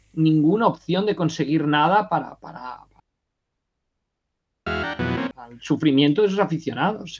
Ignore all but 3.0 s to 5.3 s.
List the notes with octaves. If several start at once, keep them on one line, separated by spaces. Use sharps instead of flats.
E2 G#3 F#4 E5 F5 F6
D4 F#5 G5 A#5
F2 B2 E3 F#3 B3
A#3 C4 C#4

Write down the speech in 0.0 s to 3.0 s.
ninguna opción de conseguir nada para, para-